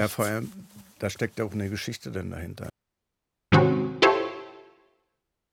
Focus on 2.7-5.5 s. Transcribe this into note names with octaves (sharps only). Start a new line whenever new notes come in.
G#2 C3 D#3 C4 C#4 F#4
E4 F4 G4 A4 C5 C#5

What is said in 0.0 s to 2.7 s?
Ja, vor allem, da steckt ja auch eine Geschichte denn dahinter.